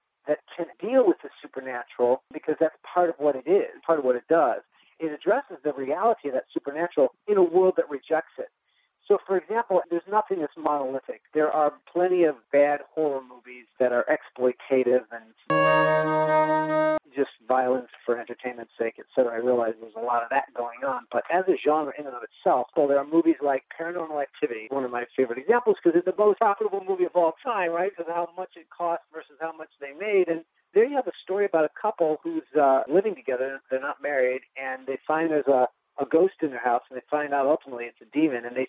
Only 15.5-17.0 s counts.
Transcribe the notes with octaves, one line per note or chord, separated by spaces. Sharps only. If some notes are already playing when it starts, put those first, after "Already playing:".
Already playing: D#3 C#5
D#4
D#4
D#4
D#4
D#4
D#4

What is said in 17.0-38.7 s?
just violence for entertainment's sake, etc. I realize there's a lot of that going on. But as a genre in and of itself, well, there are movies like Paranormal Activity, one of my favorite examples, because it's the most profitable movie of all time, right? Because how much it cost versus how much they made. And there you have a story about a couple who's uh, living together. They're not married, and they find there's a, a ghost in their house, and they find out ultimately it's a demon, and they